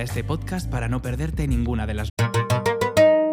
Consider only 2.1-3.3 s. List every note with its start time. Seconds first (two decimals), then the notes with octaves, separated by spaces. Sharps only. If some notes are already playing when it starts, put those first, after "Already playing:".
2.19 A#2
2.34 A#2
2.50 B2
2.66 A#3
2.81 B3
2.97 D#4